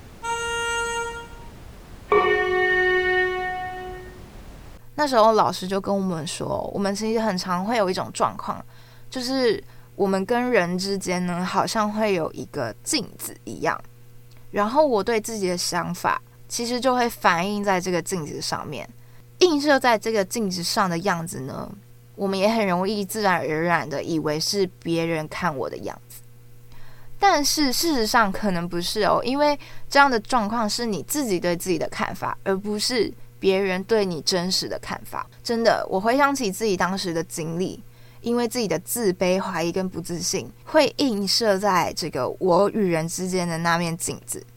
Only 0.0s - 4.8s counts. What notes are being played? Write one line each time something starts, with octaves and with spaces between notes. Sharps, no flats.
A#4
F#4 G#4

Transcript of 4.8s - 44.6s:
那时候老师就跟我们说，我们其实很常会有一种状况，就是。我们跟人之间呢，好像会有一个镜子一样，然后我对自己的想法，其实就会反映在这个镜子上面，映射在这个镜子上的样子呢，我们也很容易自然而然的以为是别人看我的样子，但是事实上可能不是哦，因为这样的状况是你自己对自己的看法，而不是别人对你真实的看法。真的，我回想起自己当时的经历。因为自己的自卑、怀疑跟不自信，会映射在这个我与人之间的那面镜子。